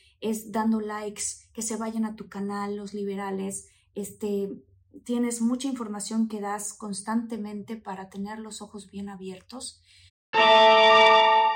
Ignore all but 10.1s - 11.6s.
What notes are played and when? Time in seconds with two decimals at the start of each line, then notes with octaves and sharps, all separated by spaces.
10.34 A4 E5 A#5 D6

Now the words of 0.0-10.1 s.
es dando likes, que se vayan a tu canal, los liberales, este, tienes mucha información que das constantemente para tener los ojos bien abiertos